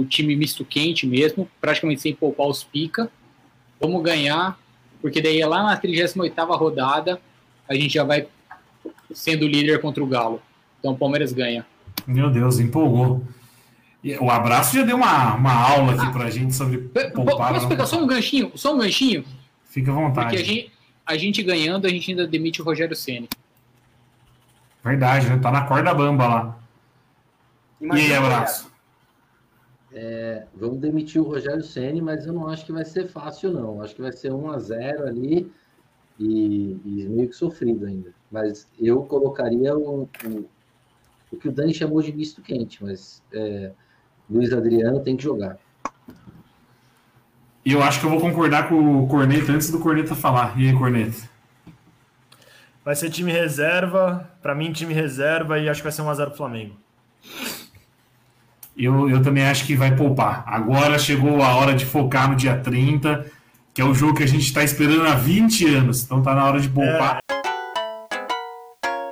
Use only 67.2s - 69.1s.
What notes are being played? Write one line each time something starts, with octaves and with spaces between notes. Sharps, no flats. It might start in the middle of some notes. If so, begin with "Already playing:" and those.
C#4 G#4 C6
F#4 G4 A4 B4
A3 B5
G#3 B3 C4
A#4 F#5 B5
C#4 F4 A#4 C#5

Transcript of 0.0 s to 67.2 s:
time misto quente mesmo, praticamente sem poupar os pica. Vamos ganhar, porque daí lá na 38ª rodada, a gente já vai sendo líder contra o Galo. Então o Palmeiras ganha. Meu Deus, empolgou. O abraço já deu uma, uma aula aqui pra gente sobre poupar. Posso pegar só um ganchinho? Só um ganchinho? Fica à vontade. Porque a gente, a gente ganhando, a gente ainda demite o Rogério Ceni. Verdade, né? Tá na corda bamba lá. E aí, Imagina abraço? É, vamos demitir o Rogério Ceni, mas eu não acho que vai ser fácil, não. Acho que vai ser 1 a 0 ali e, e meio que sofrido ainda. Mas eu colocaria o que o Dani chamou de misto quente, mas é, Luiz Adriano tem que jogar. E eu acho que eu vou concordar com o Corneta antes do Corneta falar. E aí, Corneta? Vai ser time reserva. Pra mim, time reserva e acho que vai ser 1x0 pro Flamengo. Eu, eu também acho que vai poupar. Agora chegou a hora de focar no dia 30, que é o jogo que a gente está esperando há 20 anos. Então tá na hora de poupar.